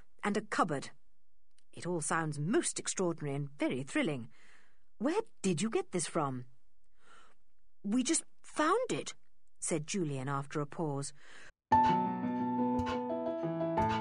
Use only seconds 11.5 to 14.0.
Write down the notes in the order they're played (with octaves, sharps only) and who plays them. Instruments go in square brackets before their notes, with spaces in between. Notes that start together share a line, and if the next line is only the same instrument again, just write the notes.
[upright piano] B2 [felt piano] A5
[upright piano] F#3
B2
B2
B2
B3
B3
B3
E4
E4
E3
E4
[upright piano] A2 [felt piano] A5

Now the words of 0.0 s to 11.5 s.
and a cupboard. It all sounds most extraordinary and very thrilling. Where did you get this from? We just found it, said Julian after a pause.